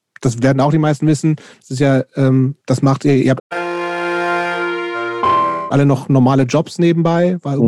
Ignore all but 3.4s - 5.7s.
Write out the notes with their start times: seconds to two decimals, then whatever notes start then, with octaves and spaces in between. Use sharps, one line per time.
3.52 F3 F4 A#4
4.94 A#2
5.23 E2 G3 C6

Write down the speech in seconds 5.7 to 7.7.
alle noch normale Jobs nebenbei, war mhm.